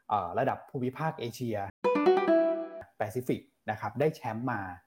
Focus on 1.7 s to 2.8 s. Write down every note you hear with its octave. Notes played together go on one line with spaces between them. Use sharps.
B4
D4
F#4
G4
E4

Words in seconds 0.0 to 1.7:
ระดับภูมิภาคเอเชีย